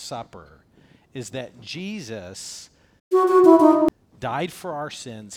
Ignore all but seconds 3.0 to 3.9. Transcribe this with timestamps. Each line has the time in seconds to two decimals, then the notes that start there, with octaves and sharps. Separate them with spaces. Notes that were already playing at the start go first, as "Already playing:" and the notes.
3.12 F#4
3.28 F#4
3.45 E4
3.60 D#4